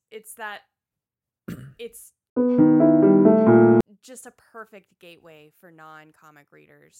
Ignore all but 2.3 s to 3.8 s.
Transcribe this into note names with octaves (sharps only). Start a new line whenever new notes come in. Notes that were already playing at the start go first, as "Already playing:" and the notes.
B3
D#3
E4
G3
A3
A#2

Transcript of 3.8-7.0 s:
just a perfect gateway for non-comic readers